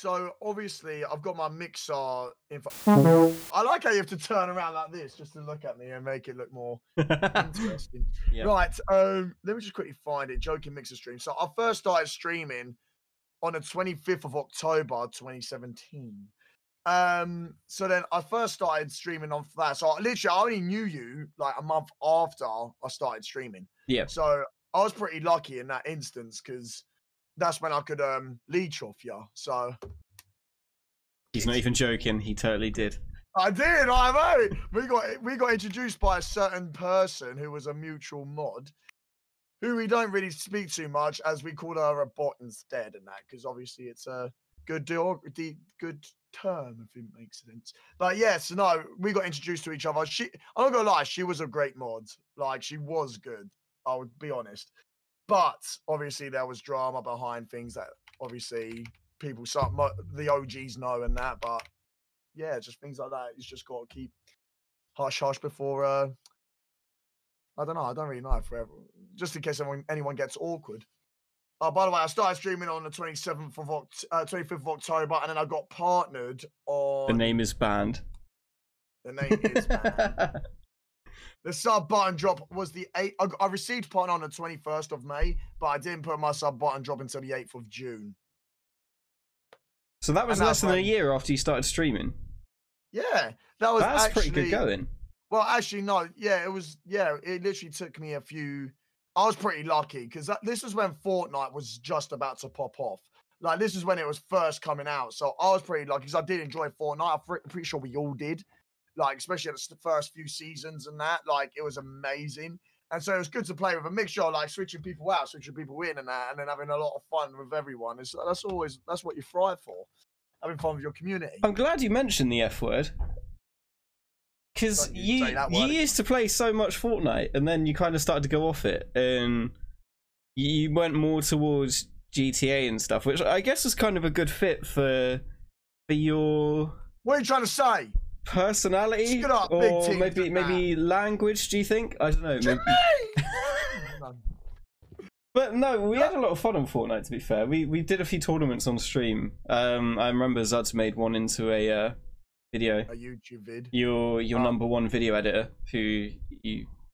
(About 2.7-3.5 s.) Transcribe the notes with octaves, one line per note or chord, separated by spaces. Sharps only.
G#3
C#3
E3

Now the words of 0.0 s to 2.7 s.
So obviously, I've got my mixer info.